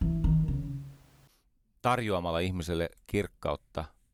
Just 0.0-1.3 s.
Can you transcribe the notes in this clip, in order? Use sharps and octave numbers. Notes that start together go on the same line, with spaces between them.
E3
D#3
C#3